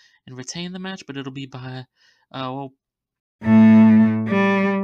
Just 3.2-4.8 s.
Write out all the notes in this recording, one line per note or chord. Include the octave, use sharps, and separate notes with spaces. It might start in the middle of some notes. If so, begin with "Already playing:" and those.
A2 A3
G3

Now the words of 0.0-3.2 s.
and retain the match, but it'll be by, uh, well,